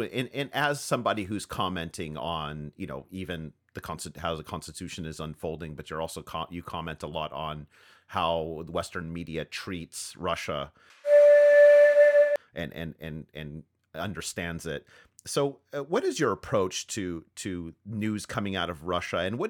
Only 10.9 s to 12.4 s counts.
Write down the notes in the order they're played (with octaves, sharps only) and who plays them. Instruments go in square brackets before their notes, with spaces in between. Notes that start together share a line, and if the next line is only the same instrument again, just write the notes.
[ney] D5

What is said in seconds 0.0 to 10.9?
And, and as somebody who's commenting on, you know, even the how the Constitution is unfolding, but you're also you comment a lot on how the Western media treats Russia